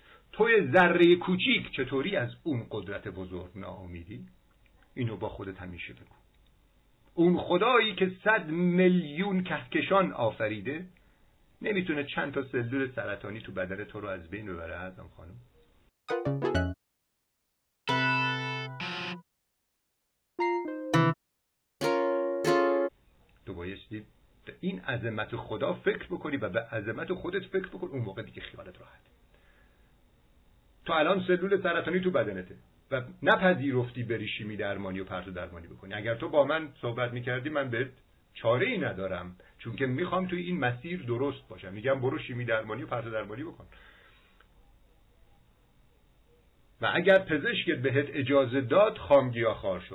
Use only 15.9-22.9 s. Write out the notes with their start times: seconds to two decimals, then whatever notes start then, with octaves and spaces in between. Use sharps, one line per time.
16.09 F4 A#4 B4 F#5 G5 D#6
16.25 C#3 D5
16.42 B3 E4 F#4 G#4 A4
16.54 F2 C#4 D#5 E5 F#6
17.89 C3 A4 B4
18.81 F3 F#3
20.39 F4 A#5 C7
20.65 D#4 C5
20.94 C3 D#3 E3
21.81 C#4 F4 A#4 C#5
22.44 C#4 F4 G#4 A4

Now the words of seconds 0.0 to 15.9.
توی ذره کوچیک چطوری از اون قدرت بزرگ ناامیدی؟ اینو با خودت همیشه بگو. اون خدایی که صد میلیون کهکشان آفریده نمی‌تونه چند تا سلول سرطانی تو بدن تو رو از بین ببره ازم خانم.